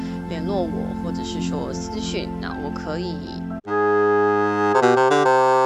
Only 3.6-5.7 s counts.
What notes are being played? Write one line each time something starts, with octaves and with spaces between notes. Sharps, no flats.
G#2 G#4
C3
B2 G4
C3
D3
C3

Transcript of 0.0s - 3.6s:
联络我，或者是说私讯，那我可以